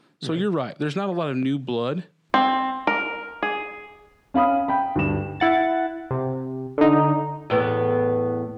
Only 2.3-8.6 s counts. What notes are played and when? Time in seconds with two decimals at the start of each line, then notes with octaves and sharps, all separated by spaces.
2.34 C4
2.87 A#4
3.43 G#4
4.34 C#4 F5 B5 D#6
4.68 G5 B5
4.95 D2 G2 E7
5.40 E4 F#5 A6
6.11 C3
6.78 D3 D#4
7.50 E2 A2 B3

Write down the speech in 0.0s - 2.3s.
So you're right. There's not a lot of new blood